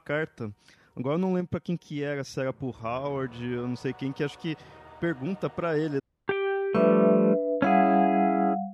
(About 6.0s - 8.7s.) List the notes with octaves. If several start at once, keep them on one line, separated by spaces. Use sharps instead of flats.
G4 G5
F3 G3 A3 D4 B4 E5
G3 C#4 E4 G#4 F5 F#5